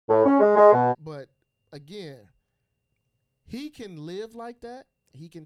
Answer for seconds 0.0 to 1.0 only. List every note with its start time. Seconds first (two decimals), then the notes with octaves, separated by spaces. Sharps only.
0.09 A2
0.25 C#4
0.40 G#3
0.56 G#3
0.72 B2